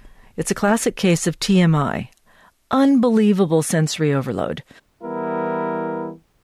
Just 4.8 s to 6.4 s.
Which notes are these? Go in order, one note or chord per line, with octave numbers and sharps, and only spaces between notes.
E3 G3 B3 E4 A#4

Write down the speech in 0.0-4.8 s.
It's a classic case of TMI. Unbelievable sensory overload.